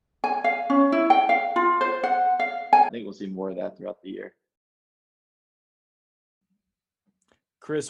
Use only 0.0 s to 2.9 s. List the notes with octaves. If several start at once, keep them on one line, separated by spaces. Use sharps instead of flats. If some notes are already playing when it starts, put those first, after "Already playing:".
G#5
F5
C#4
E4
G5
F5
F4
C5
F#5
F5
G#5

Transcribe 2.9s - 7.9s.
think we'll see more of that throughout the year. Chris,